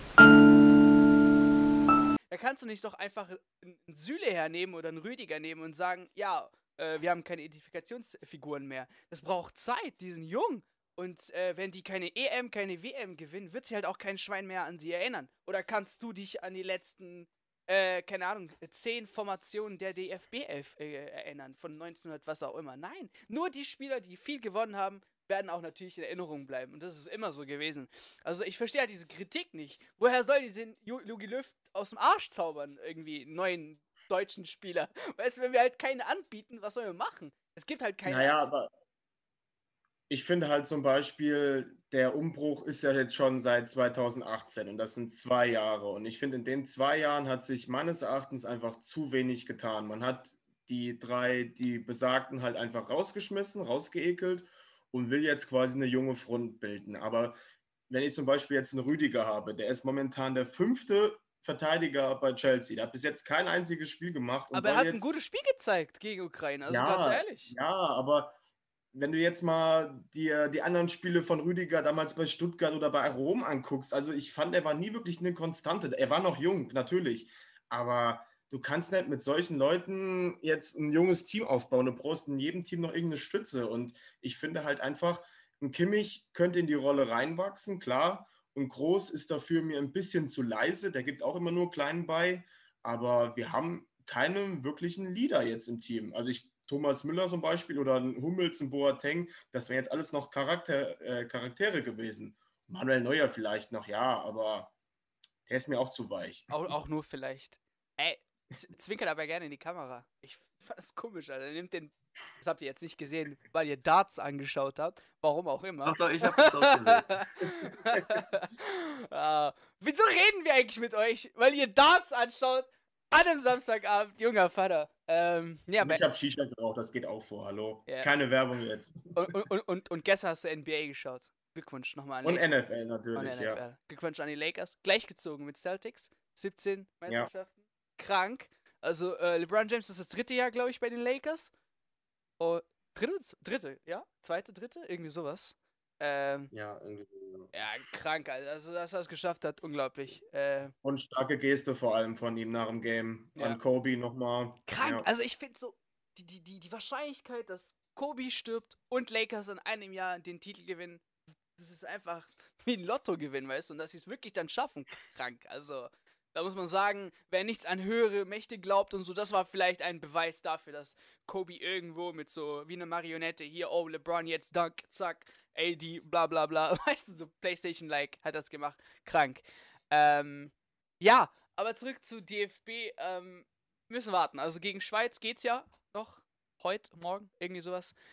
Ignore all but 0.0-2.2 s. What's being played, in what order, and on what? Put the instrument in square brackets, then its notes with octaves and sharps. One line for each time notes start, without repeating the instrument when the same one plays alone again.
[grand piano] D3 A3 E4 F6
E6